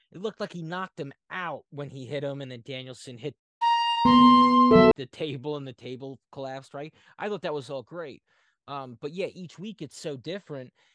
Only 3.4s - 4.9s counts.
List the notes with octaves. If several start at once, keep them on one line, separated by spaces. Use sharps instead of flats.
A#5
B3 C6
F#3 A4 E5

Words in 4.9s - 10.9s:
the table and the table collapsed, right? I thought that was all great. Um, but yeah, each week it's so different.